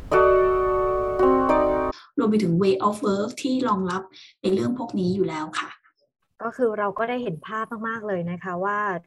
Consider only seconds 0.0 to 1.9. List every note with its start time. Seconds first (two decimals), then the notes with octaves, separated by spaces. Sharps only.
0.11 F#4 A4 D5 D#5
1.19 C4 F#4
1.49 D#4 D5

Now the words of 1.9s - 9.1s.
รวมไปถึง way of work ที่รองรับ ในเรื่องพวกนี้อยู่แล้วค่ะก็คือเราก็ได้เห็นภาพมากๆเลยนะคะ ว่า